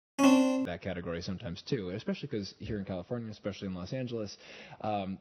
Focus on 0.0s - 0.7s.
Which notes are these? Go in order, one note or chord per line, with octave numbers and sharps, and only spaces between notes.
C#4
C4 D4